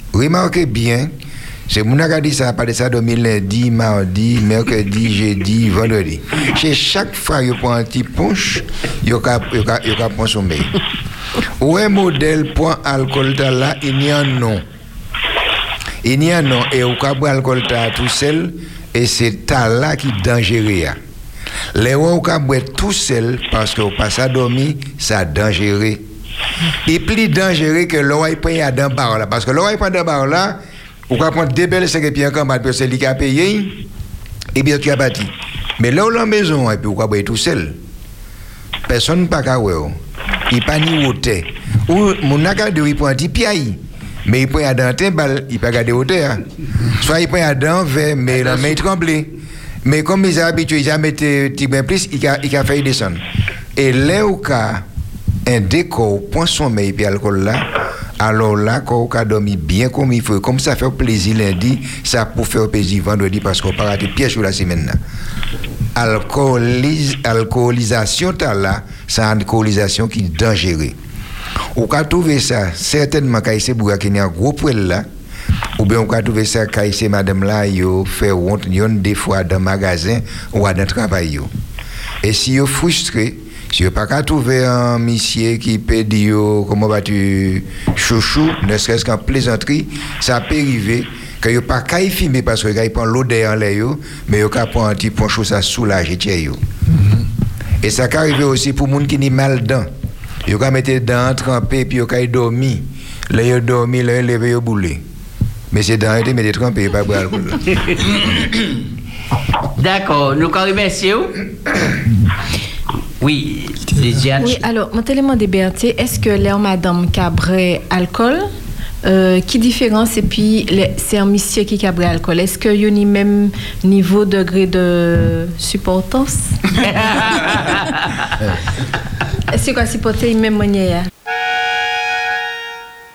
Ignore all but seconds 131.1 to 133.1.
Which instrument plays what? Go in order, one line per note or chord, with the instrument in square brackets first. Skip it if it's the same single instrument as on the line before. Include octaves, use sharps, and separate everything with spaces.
[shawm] A#4 [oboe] F#5 [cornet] G#5